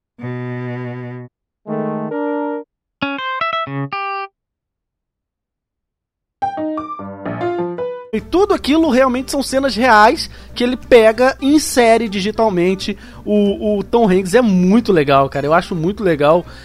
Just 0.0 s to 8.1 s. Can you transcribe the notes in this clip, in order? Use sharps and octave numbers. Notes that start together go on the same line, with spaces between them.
B2
D#3 G#3 A3
D4 A#4
C#4
C5
E5
E5
C#3
G4
G5
D#4
D6
G2
A#1
F4
F3
B4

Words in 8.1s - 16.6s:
e tudo aquilo realmente são cenas reais que ele pega e insere digitalmente. O, o Tom Hanks é muito legal, cara. Eu acho muito legal